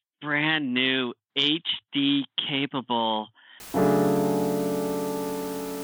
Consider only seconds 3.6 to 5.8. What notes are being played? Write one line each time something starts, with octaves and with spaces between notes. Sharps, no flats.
C#3 F#3 A3 D4 G#4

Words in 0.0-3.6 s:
brand new HD capable